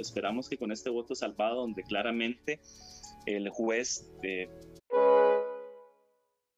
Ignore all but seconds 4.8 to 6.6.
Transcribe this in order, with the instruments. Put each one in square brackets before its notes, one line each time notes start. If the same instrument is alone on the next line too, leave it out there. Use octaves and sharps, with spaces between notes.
[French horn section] G#3 C#4 G#4 B4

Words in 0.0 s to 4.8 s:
Esperamos que con este voto salvado, donde claramente el juez eh,